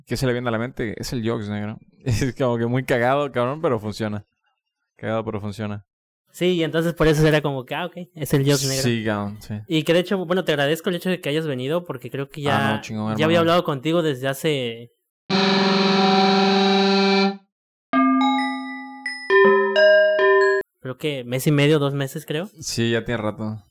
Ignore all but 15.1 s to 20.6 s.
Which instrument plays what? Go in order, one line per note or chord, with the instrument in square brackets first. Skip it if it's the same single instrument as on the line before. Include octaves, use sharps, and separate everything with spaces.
[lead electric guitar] G3 F#4
[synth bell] C4
G#5
B6
B6
G4
G#3
D#5
G4
G#6